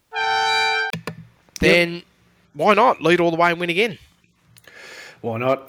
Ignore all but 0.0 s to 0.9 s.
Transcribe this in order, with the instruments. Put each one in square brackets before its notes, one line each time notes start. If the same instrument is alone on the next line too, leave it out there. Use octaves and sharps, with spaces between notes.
[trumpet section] A4 F#5 G5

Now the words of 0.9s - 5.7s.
Then why not lead all the way and win again? Why not?